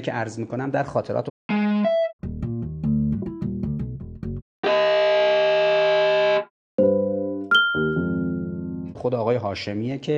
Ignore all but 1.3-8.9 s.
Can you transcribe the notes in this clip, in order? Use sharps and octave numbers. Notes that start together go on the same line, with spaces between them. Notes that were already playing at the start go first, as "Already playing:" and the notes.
G#3
E5
D#1
A#2
D#2
D2
G2
E4
D#1
D2
B1
E1
F#1
G4 D#5
G2 B4 C5
F6 G7
D#2
G#1 F2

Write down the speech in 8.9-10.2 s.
خود آقای هاشمیه که